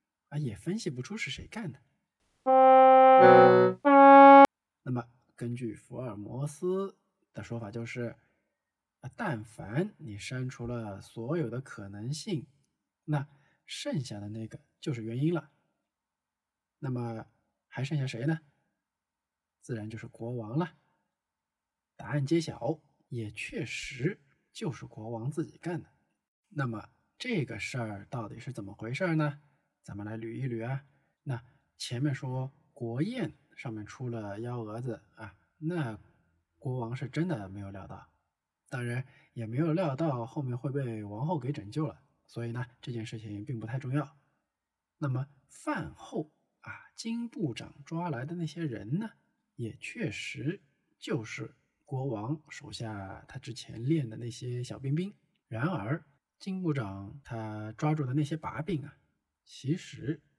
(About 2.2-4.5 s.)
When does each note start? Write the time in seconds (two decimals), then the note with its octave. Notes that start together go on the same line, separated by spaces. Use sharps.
2.48 C4
3.17 B2 F#3
3.85 C#4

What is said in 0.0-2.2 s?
啊也分析不出是谁干的。